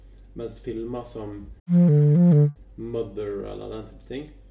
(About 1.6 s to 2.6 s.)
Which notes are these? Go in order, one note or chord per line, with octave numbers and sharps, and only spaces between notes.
F3
D3
F3
D3